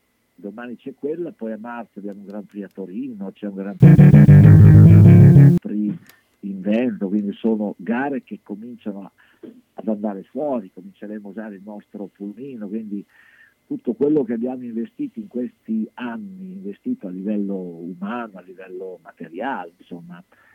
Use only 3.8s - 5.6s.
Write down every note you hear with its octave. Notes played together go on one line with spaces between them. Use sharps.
D3 F3
D3 F#3
D3 G#3
G2 D3
G#2 D#3
G#2 D#3
G#2
G#2 E3
C#3 F3
C#3
C#3